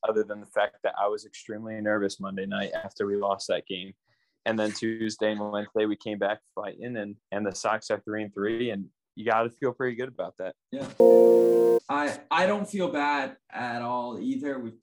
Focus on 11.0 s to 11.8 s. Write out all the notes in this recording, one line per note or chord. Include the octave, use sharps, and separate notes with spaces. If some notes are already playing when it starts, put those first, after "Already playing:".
Already playing: C3 F3 A#3 A#4
D5
C5
A#4
C5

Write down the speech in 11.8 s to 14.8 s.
I I don't feel bad at all either. We've